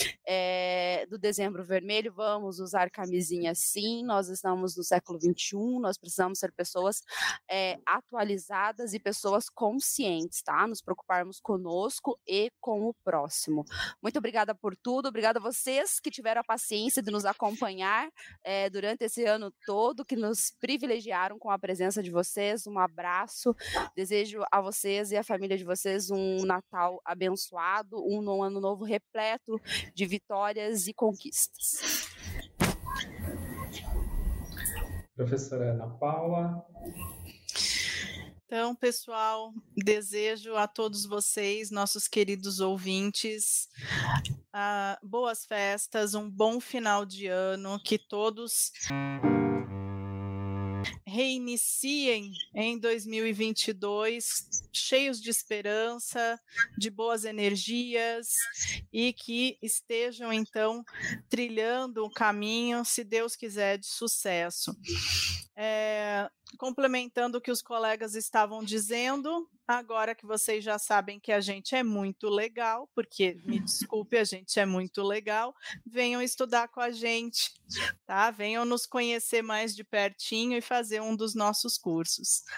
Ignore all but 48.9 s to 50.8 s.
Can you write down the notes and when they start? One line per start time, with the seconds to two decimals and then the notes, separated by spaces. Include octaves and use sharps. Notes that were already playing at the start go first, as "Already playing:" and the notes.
Already playing: C#3
49.22 G2 B2 D3 G3 A#3
49.68 G2